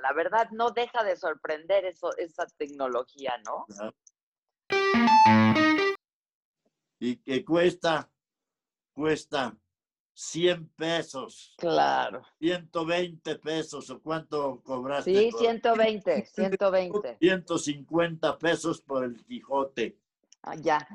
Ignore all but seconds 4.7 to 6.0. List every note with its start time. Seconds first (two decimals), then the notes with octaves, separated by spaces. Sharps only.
4.72 G4
4.94 A#3
5.07 A5
5.26 A2
5.55 D#4
5.78 G4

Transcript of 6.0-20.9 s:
Y que cuesta, cuesta 100 pesos, Claro. 120 pesos, o cuánto cobraste. Sí, por- 120, 120. 150 pesos por el Quijote. Ah, ya.